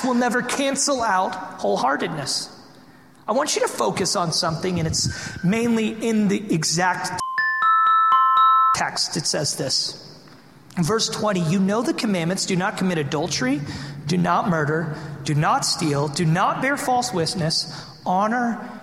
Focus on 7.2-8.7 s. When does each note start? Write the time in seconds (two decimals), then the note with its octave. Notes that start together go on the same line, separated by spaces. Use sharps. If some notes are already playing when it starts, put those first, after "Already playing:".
Already playing: C6
7.38 A6
7.62 E6
7.87 E6
8.12 C6
8.37 E6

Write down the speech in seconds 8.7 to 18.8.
text. It says this verse 20, you know the commandments do not commit adultery, do not murder, do not steal, do not bear false witness, honor